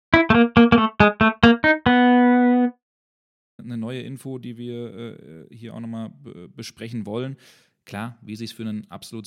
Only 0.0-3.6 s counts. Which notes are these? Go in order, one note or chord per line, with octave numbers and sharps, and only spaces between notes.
E4
A3
A#3
A#3
A#3
A3
G#3
A3
A#3
D#4
B3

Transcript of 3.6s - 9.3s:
eine neue Info, die wir äh, hier auch nochmal besprechen wollen Klar, wie sich für einen absolut